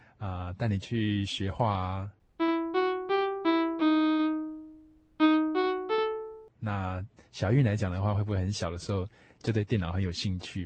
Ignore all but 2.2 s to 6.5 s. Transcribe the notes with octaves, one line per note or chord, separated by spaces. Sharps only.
E4
F#4
G4
E4
D#4
D#4
F#4
A4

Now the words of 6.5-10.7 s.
那小玉来讲的话，会不会很小的时候就对电脑很有兴趣？